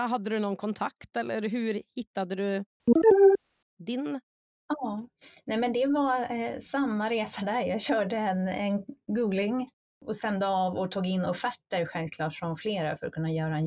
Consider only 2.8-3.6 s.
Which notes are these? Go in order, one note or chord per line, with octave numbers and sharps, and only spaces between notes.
A#3
E4
A4
G4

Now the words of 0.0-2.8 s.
Hade du någon kontakt eller hur hittade du